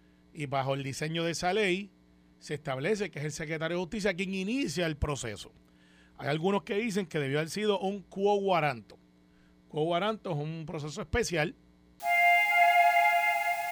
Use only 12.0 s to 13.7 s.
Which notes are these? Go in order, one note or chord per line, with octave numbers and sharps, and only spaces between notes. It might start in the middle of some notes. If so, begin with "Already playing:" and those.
F5 G#5